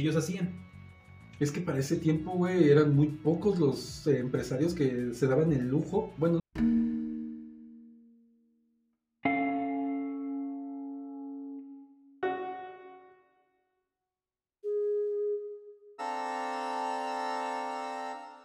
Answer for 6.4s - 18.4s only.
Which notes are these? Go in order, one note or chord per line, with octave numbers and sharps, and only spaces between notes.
A#3 D#4
C#4 A4 F5
F#4
G#4
C4 D4 A4 F5 A#5 E6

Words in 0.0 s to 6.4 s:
ellos hacían. Es que para ese tiempo, güey, eran muy pocos los eh, empresarios que se daban el lujo, bueno,